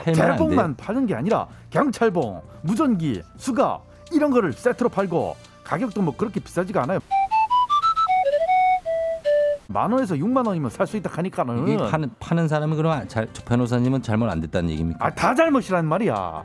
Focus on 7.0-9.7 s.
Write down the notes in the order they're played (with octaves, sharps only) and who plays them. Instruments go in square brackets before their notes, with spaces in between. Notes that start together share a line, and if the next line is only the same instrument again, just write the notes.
[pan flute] G5
A5
B5
D6
E6
E6
F#5
C#5
D5
E5
F#5
E5
D5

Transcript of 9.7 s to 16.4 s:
만 원에서 6만 원이면 살 수 있다 하니까는. 이 파는 파는 사람은 그럼 잘, 저 변호사님은 잘못 안 됐다는 얘기입니까? 아, 다 잘못이란 말이야.